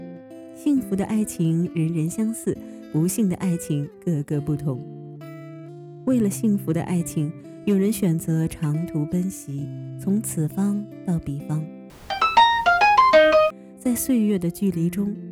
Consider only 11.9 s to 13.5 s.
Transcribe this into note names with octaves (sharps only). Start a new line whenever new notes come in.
G5
E6
A#5
F5
G#5
C6
D#4
D#5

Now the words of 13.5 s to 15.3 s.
在岁月的距离中